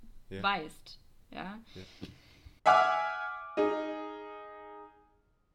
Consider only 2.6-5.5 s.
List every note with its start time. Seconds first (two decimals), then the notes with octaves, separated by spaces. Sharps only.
2.66 E5 F#5 G#5 D6 F6
3.57 D#4 G#4